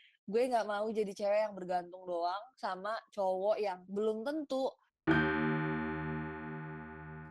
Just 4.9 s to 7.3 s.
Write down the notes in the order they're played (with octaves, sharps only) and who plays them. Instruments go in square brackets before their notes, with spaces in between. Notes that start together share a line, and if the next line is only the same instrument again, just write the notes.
[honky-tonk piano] D#2 G6